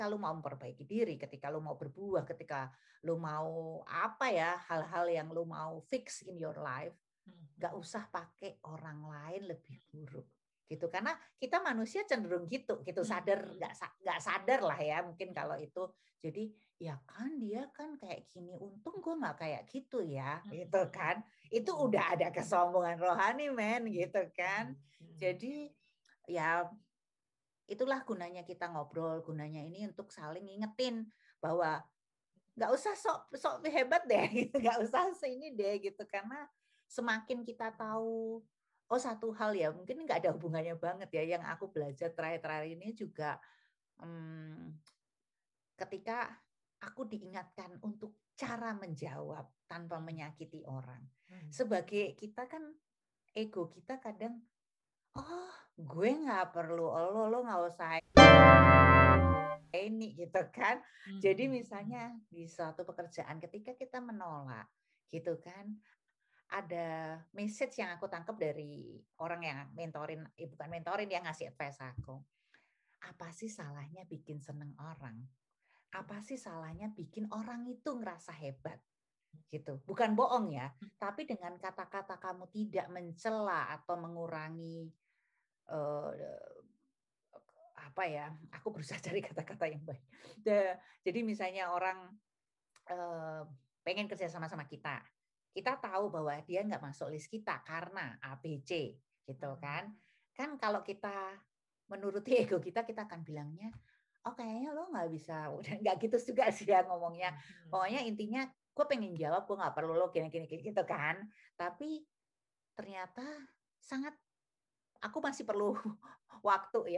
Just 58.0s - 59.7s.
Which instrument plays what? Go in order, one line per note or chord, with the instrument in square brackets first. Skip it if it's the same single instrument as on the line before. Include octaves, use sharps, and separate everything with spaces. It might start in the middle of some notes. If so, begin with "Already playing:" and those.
[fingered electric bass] F2 [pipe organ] C3 E5 [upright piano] D#3 C#4 [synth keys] D5 G5 C6